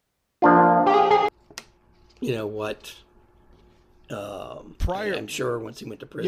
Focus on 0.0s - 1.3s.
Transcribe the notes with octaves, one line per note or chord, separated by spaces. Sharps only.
F3 A#3 D4 F4
G4
G#4
G#4